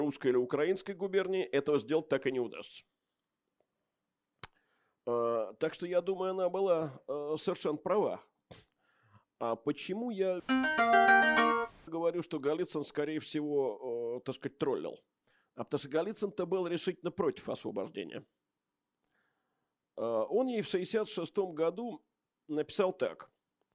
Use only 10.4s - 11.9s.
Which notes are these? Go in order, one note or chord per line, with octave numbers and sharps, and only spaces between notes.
C4
D#4
A#3 F5
G4
A#3 G5
D#4
A#3 C#6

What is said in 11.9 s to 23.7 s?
говорю, что Голицын, скорее всего, а, так сказать, троллил? А потому что Голицын-то был решительно против освобождения. А, он ей в 66 году написал так.